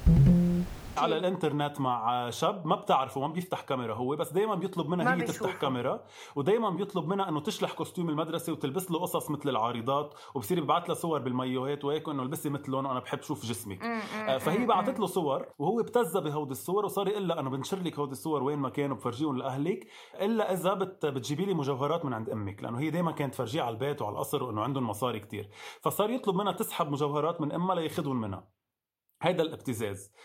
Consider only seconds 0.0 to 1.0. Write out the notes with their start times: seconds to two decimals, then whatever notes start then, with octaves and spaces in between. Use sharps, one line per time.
0.06 E3
0.16 C#3
0.26 F3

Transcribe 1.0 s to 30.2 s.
على الإنترنت مع شاب ما بتعرفه ما بيفتح كاميرا هو بس دائما بيطلب منها هي بيشوفه. تفتح كاميرا ودائما بيطلب منها إنه تشلح كوستيوم المدرسة وتلبس له قصص مثل العارضات وبصير يبعث لها صور بالمايوهات وهيك انه البسي مثلهم وأنا بحب شوف جسمك آه، فهي بعثت له صور وهو ابتزها بهودي الصور وصار يقول لها أنا بنشر لك هودي الصور وين ما كانوا بفرجيهم لأهلك إلا إذا بت بتجيبي لي مجوهرات من عند أمك لأنه هي دائما كانت تفرجيه على البيت وعلى القصر وإنه عندهم مصاري كتير. فصار يطلب منها تسحب مجوهرات من أمها لياخذهم منها. هيدا الابتزاز.